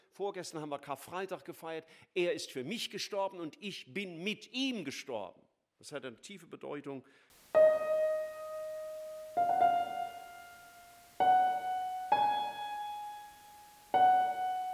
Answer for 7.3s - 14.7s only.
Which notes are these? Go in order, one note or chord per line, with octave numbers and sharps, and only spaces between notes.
D#5
F5
F#5
F5
F#5
G#5
F#5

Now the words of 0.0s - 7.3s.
Vorgestern haben wir Karfreitag gefeiert. Er ist für mich gestorben und ich bin mit ihm gestorben. Das hat eine tiefe Bedeutung,